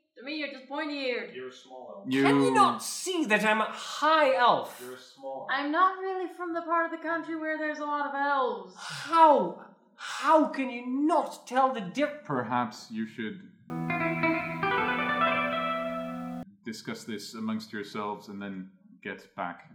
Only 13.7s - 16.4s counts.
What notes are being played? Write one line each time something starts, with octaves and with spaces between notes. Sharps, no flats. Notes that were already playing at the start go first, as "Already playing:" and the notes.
Already playing: E3 B3
F4
E4
E4
F4
G4
B4
F3 B3 A4
B4
D5
D5
E5
C5
D5
E5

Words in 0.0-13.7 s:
To me, you're just pointy eared. You're a small elf. You, Can you not see that I'm a high elf? You're a small elf. I'm not really from the part of the country where there's a lot of elves. How? How can you not tell the difference? Perhaps you should